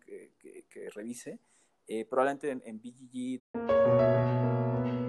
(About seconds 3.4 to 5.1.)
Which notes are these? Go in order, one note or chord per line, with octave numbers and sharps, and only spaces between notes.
A#3
C#5
B2
E5
B2
A#3
B3